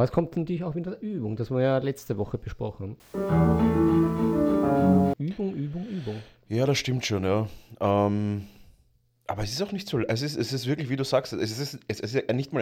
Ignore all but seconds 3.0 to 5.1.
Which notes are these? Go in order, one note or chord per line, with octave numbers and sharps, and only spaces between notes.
G3
E2
A3
A3
E3
E3
E4
A3
D4
G3
C#3
F#2
C#3